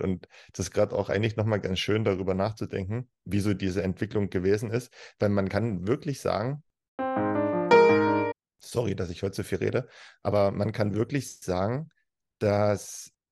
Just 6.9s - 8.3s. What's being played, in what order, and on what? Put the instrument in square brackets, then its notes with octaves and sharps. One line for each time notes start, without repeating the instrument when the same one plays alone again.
[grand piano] C4
G#2
D4
F3
[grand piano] G#3 [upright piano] A#4
[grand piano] G#2
D4